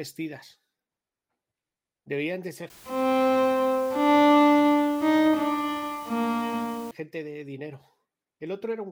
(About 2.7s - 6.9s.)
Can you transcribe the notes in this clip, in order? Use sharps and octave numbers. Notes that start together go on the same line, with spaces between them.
C4
D4
D#4
D4
A#3